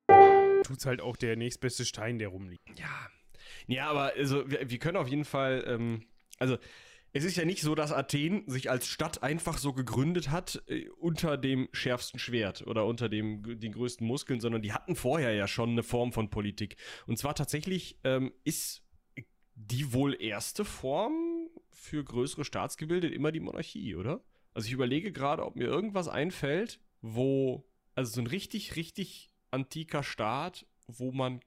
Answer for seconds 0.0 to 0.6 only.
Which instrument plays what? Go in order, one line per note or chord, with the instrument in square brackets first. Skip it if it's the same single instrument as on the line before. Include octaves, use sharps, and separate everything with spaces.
[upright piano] G4